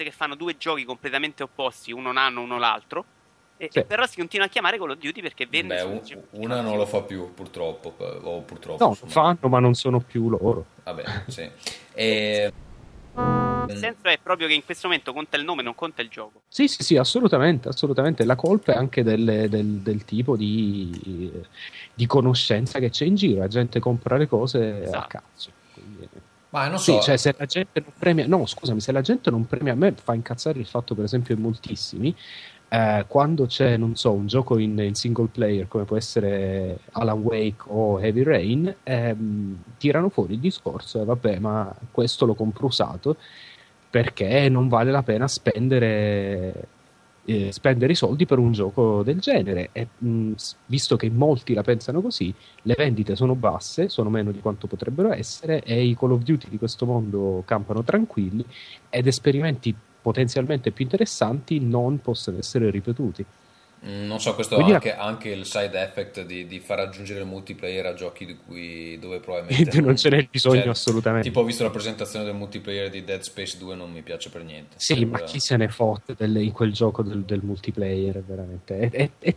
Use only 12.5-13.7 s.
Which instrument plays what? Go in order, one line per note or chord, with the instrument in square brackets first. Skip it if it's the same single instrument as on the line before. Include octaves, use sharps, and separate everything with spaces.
[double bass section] F1 [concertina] B3